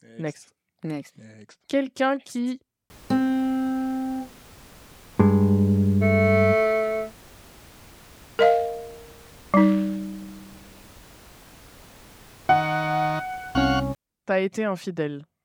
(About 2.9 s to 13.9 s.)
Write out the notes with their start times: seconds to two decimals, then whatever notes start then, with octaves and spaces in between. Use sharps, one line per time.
3.10 C4
5.19 G2 G#3
6.02 A3
8.39 A#4 D#5 F5
9.54 G3 D#4
12.49 D#3 F#5
13.55 C2 C#4 F5 F#5 C#6